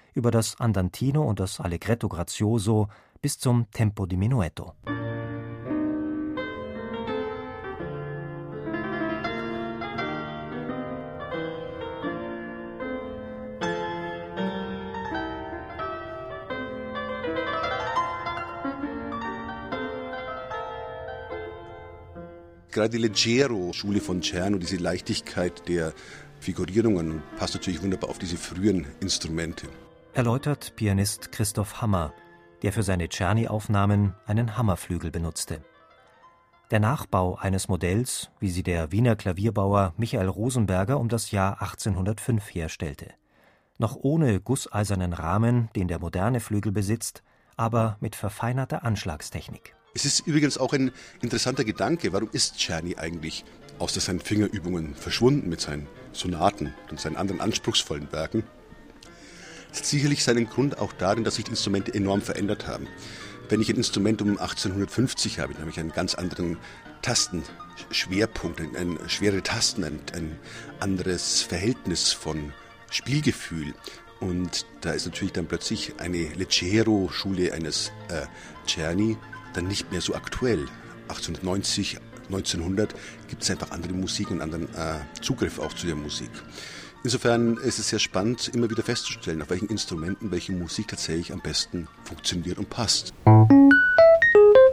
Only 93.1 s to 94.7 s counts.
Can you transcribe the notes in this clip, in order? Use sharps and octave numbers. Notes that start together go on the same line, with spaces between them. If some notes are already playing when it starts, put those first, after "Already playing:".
A2
C#4
F#6
E5
A#6
G#4
C5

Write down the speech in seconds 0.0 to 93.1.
über das Andantino und das Allegretto grazioso bis zum Tempo di Gerade die Leggero-Schule von Czerno, diese Leichtigkeit der Figurierungen, passt natürlich wunderbar auf diese frühen Instrumente. Erläutert Pianist Christoph Hammer, der für seine Czerny-Aufnahmen einen Hammerflügel benutzte. Der Nachbau eines Modells, wie sie der Wiener Klavierbauer Michael Rosenberger um das Jahr 1805 herstellte. Noch ohne gusseisernen Rahmen, den der moderne Flügel besitzt, aber mit verfeinerter Anschlagstechnik. Es ist übrigens auch ein interessanter Gedanke, warum ist Czerny eigentlich außer seinen Fingerübungen verschwunden mit seinen Sonaten und seinen anderen anspruchsvollen Werken? Es hat sicherlich seinen Grund auch darin, dass sich die Instrumente enorm verändert haben. Wenn ich ein Instrument um 1850 habe, dann habe ich einen ganz anderen Tastenschwerpunkt, ein, ein schwere Tasten, ein, ein anderes Verhältnis von Spielgefühl. Und da ist natürlich dann plötzlich eine Leggero-Schule eines äh, Czerny dann nicht mehr so aktuell. 1890, 1900 gibt es einfach andere Musik und anderen äh, Zugriff auch zu der Musik. Insofern ist es sehr spannend, immer wieder festzustellen, auf welchen Instrumenten welche Musik tatsächlich am besten funktioniert und passt.